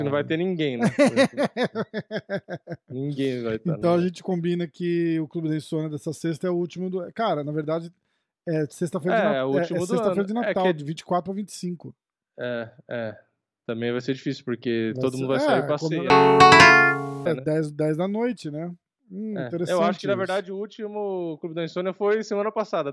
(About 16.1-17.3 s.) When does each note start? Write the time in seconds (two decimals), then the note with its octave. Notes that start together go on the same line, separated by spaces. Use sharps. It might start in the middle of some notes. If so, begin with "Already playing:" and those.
Already playing: C#3 F#3 A3 F#4
16.40 F#4
16.52 E4
16.60 F4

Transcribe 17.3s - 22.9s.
é, né? 10, 10 da noite, né? Hum, É, interessante. Eu acho que, na isso. verdade, o último Clube da Insônia foi semana passada,